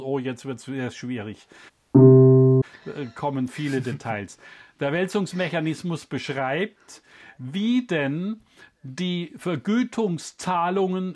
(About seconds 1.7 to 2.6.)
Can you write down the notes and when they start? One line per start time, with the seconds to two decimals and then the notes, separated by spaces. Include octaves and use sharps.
1.95 C3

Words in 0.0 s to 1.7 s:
Oh, jetzt wird es sehr schwierig,